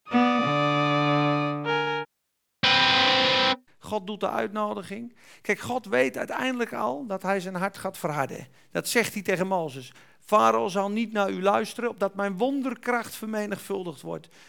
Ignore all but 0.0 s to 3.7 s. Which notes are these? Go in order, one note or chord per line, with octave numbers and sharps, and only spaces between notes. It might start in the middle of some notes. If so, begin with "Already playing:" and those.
B3 D5 D#6
D3
A#4 G#5
C4 B4